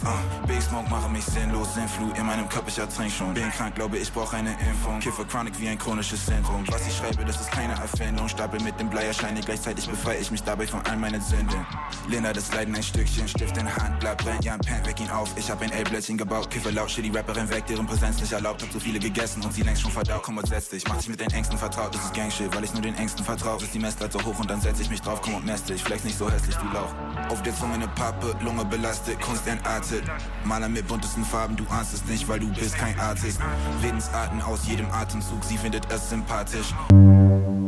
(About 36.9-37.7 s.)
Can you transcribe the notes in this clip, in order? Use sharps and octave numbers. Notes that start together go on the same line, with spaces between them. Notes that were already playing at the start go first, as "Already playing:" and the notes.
Already playing: G2